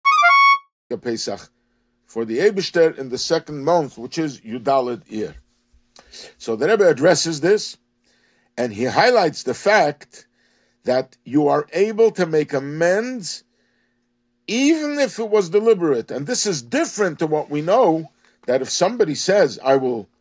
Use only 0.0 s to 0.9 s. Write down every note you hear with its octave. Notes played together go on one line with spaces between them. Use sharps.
C#6
D#6
D6
F5
C#6